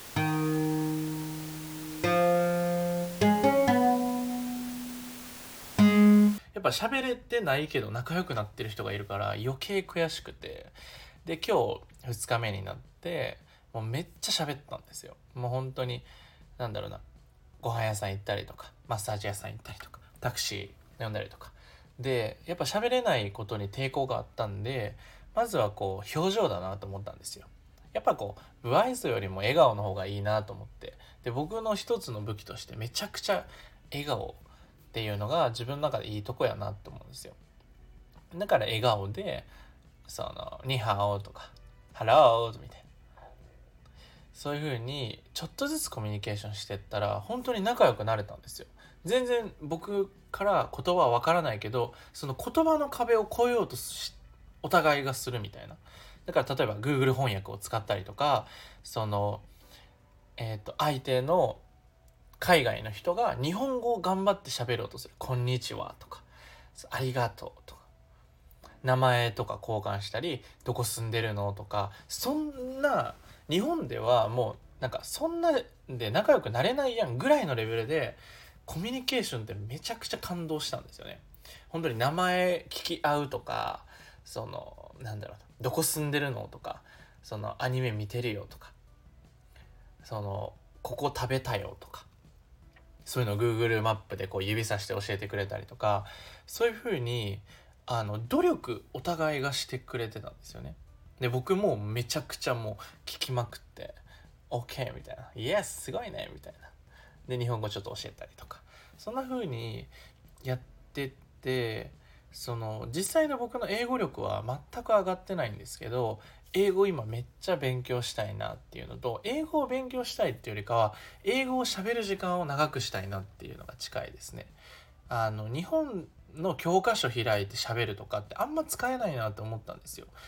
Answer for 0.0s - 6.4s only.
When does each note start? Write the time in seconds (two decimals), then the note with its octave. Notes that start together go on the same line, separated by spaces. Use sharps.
0.16 D#3
2.04 F3
3.21 G#3
3.44 C#4
3.68 B3
5.79 G#3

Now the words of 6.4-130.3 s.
やっぱ喋れてないけど仲良くなってる人がいるから余計悔しくて。で、今 日2日目になって、もうめっちゃ喋ったんですよ。もう本当に、なんだろうな。ご飯屋さん行ったりとか、マッサージ屋さん行ったりとか、タクシー呼んだりとか。で、やっぱ喋れないことに抵抗があったんで、まずはこう、表情だなと思ったんですよ。やっぱこう、不愛想よりも笑顔の方がいいなと思って。で、僕の一つの武器としてめちゃくちゃ笑顔っていうのが自分の中でいいとこやなと思うんですよ。だから笑顔で、その、ニハオとか、ハローみたいな。そういう風に、ちょっとずつコミュニケーションしてったら、本当に仲良くなれたんですよ。全然僕から言葉はわからないけど、その言葉の壁を越えようとし、お互いがするみたいな。だから例えば Google 翻訳を使ったりとか、その、えっ、ー、と、相手の海外の人が日本語を頑張って喋ろうとする。こんにちはとか、ありがとうとか、名前とか交換したり、どこ住んでるのとか、そんな、日本ではもう、なんかそんなで仲良くなれないやんぐらいのレベルで、コミュニケーションってめちゃくちゃ感動したんですよね。本当に名前聞き合うとか、その、なんだろう、どこ住んでるのとか、そのアニメ見てるよとか、その、ここ食べたよとか、そういうのを Google マップでこう指さして教えてくれたりとか、そういうふうに、あの、努力お互いがしてくれてたんですよね。で、僕もめちゃくちゃもう聞きまくって、OK! みたいな。Yes! すごいねみたいな。で、日本語ちょっと教えたりとか。そんな風にやってって、その、実際の僕の英語力は全く上がってないんですけど、英語今めっちゃ勉強したいなっていうのと、英語を勉強したいっていうよりかは、英語を喋る時間を長くしたいなっていうのが近いですね。あの、日本の教科書開いて喋るとかってあんま使えないなって思ったんですよ。